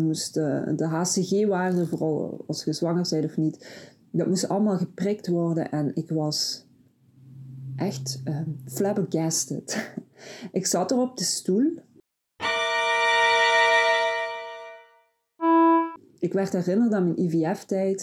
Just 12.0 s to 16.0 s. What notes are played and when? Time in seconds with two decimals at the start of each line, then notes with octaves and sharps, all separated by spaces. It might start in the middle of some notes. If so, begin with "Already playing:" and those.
12.40 A#4 E5 A#5 D6 F#6
15.42 E4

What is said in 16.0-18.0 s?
Ik werd herinnerd aan mijn IVF-tijd.